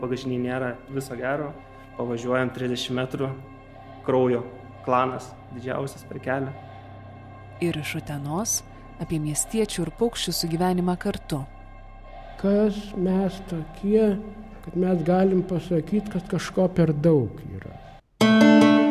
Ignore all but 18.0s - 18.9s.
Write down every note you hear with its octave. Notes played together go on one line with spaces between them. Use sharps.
A3
D4
A3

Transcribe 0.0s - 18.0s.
pagažiniai nėra, viso gero. Pavažiuojam 30 metrų, kraujo klanas, didžiausias per kelią. Ir iš Utenos apie miestiečių ir paukščių sugyvenimą kartu. Kas mes tokie, kad mes galim pasakyti, kad kažko per daug yra